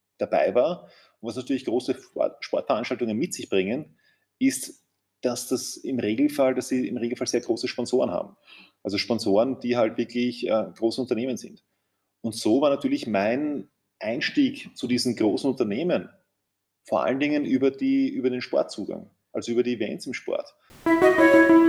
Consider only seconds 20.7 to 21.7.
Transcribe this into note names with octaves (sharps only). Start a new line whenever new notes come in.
E4 E5
F#4 D#5
E4 C#5
E4
E4